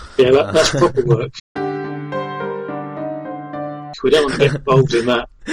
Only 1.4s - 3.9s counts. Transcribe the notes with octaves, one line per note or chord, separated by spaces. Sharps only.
D3 G4
D3
G3 C5
G3 A#4
D3 D4
D3 D#4
D3 C5
D3 D5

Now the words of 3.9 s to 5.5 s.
We don't want to get involved in that.